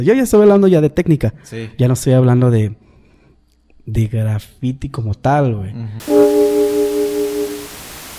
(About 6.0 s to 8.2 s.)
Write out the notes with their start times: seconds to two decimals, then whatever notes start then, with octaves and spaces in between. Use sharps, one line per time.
6.08 D4 G#4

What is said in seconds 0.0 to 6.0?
Yo ya estoy hablando ya de técnica. Ya no estoy hablando de de graffiti como tal, güey.